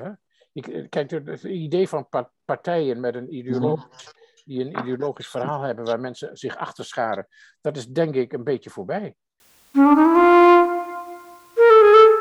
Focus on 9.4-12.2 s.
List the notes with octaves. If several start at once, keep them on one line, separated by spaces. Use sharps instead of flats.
C#4
D4
D#4
E4
F4
A#4
A4
G#4
A4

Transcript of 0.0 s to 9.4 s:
Hè? Ik, kijk, het idee van partijen met een ideologisch, die een ideologisch verhaal hebben waar mensen zich achter scharen, dat is denk ik een beetje voorbij.